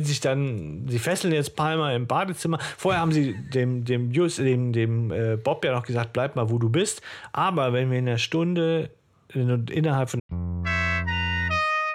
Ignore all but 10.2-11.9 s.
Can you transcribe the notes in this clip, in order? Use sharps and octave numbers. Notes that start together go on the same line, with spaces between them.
F2
C5 C#5 E5
B4 A#5
D#5